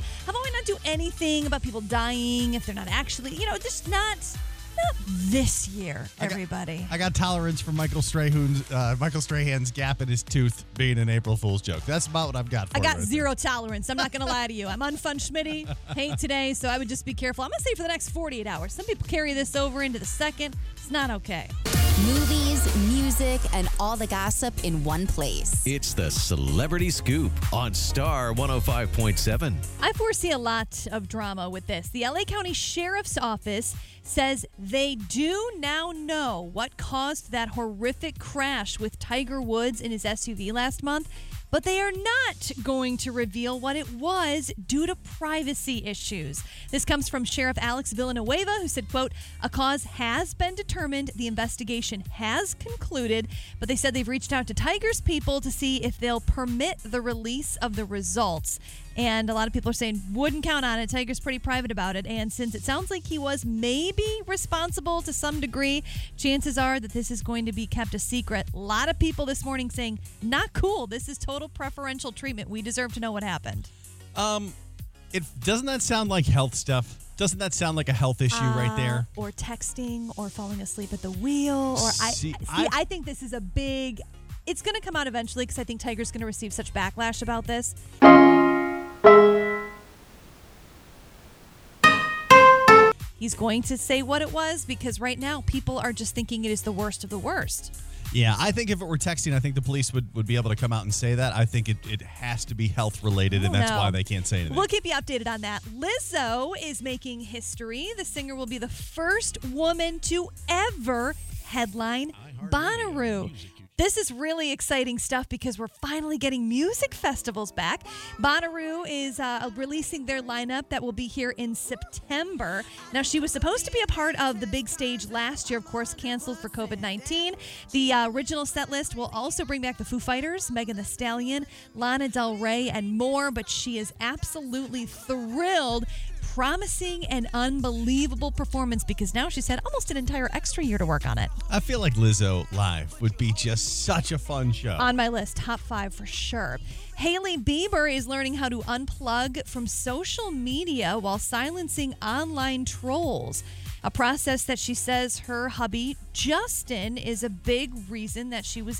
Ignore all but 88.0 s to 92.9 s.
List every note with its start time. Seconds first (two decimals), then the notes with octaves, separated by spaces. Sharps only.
88.02 C#4 F4 D#5 C6
89.04 G#3 E5
91.84 D#5
92.30 C5
92.68 A4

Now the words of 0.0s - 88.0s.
How about we not do anything about people dying if they're not actually, you know, just not. Not this year, got- everybody. I got tolerance for Michael Strahan's uh, Michael Strahan's gap in his tooth being an April Fool's joke. That's about what I've got. For I got right zero tolerance. I'm not going to lie to you. I'm unfun Schmitty. Hate today, so I would just be careful. I'm going to say for the next 48 hours. Some people carry this over into the second. It's not okay. Movies, music, and all the gossip in one place. It's the Celebrity Scoop on Star 105.7. I foresee a lot of drama with this. The LA County Sheriff's Office says they do now know what caused that horrific crash with Tiger Woods in his SUV last month, but they are not going to reveal what it was due to privacy issues. This comes from Sheriff Alex Villanueva, who said, quote, a cause has been determined, the investigation has concluded, but they said they've reached out to Tiger's people to see if they'll permit the release of the results. And a lot of people are saying, wouldn't count on it. Tiger's pretty private about it. And since it sounds like he was maybe responsible to some degree, chances are that this is going to be kept a secret. A lot of people this morning saying, not cool. This is total preferential treatment. We deserve to know what happened. Um, it doesn't that sound like health stuff? Doesn't that sound like a health issue right there? Uh, Or texting or falling asleep at the wheel. Or I See, see, I- I, think this is a big it's gonna come out eventually because I think Tiger's gonna receive such backlash about this.